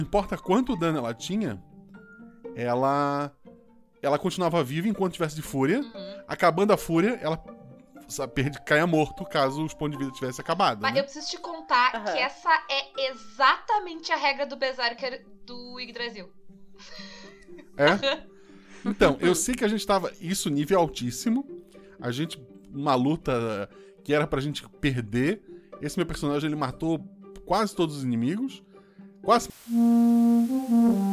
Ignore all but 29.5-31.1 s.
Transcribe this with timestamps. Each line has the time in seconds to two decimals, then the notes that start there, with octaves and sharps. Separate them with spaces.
29.67 A#3
30.48 C4
30.68 A#3
30.78 A#3
30.88 G3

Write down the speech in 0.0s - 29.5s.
importa quanto dano ela tinha, ela ela continuava viva enquanto tivesse de fúria. Uhum. Acabando a fúria, ela perde, caia morto caso os pontos de vida tivessem acabado. Mas né? eu preciso te contar uhum. que essa é exatamente a regra do Berserker do Yggdrasil. É? Então, eu sei que a gente tava. Isso, nível altíssimo. A gente, uma luta que era pra gente perder. Esse meu personagem, ele matou quase todos os inimigos. Quase